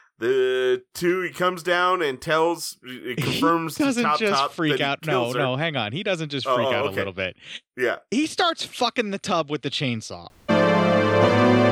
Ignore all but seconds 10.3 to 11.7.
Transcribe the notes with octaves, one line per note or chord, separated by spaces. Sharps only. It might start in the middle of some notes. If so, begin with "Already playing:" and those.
G#2 F3 A3 C5 D5
A2 F#3 B3 C5 D5